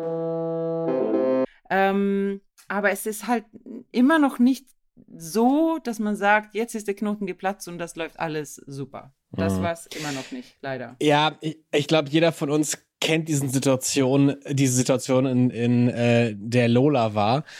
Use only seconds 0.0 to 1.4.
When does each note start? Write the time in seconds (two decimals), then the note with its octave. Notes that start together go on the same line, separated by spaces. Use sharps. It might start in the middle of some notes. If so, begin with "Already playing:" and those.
Already playing: E3
0.87 C3
1.01 A2
1.13 C3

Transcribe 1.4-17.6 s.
Ähm, aber es ist halt immer noch nicht so, dass man sagt, jetzt ist der Knoten geplatzt und das läuft alles super. Das mhm. war es immer noch nicht, leider. Ja, ich, ich glaube, jeder von uns kennt diesen Situation, diese Situation in, in äh, der Lola war.